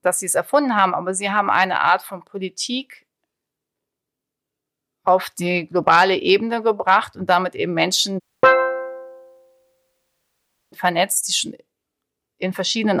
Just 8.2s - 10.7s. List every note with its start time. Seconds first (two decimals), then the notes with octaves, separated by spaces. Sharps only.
8.43 C5 E6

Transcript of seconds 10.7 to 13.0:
vernetzt, die schon in verschiedenen